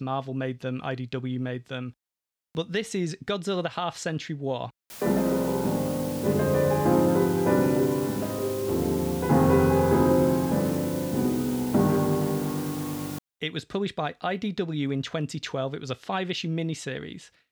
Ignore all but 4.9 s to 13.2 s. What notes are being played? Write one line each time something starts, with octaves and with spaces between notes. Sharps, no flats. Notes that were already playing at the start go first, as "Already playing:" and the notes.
C2 C3 F3 G#3 B4 D5
C5 D#5
B4 D5
G4 B4
G#2 D#3 B3 D4 G#4 C5
G1 F2 D3 G#3 B4 D5
C5 D#5
B4 D5
G#4 C5
G#2 F3 C4 D#4 F4 G#4
G4 B4
D2 C3 G3 D4 B4 D5
G4 B4
G#2 G3 C4
C5 D#5
G4 B4
D#2 D3 F3 C4 G4
B4
F1 F2 C3 D#3 G#3 F4 G#4
G4 B4
G#4 C5
D2 C3 F3 C4 D#4 G#4 C5
G2 D3 F3 C4 B4 D5
C2 B2 G#3 B3 D#4
G1 G2 D#3 B3 D4 G4
G4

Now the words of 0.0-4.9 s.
Marvel made them, IDW made them. But this is Godzilla the Half Century War.